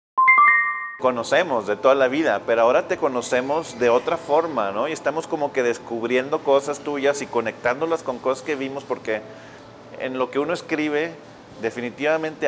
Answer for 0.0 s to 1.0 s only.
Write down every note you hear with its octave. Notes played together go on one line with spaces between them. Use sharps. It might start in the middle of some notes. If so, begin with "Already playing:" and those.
C6
C7
D6
A#6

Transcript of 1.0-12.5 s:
conocemos de toda la vida, pero ahora te conocemos de otra forma, ¿no? Y estamos como que descubriendo cosas tuyas y conectándolas con cosas que vimos, porque en lo que uno escribe, definitivamente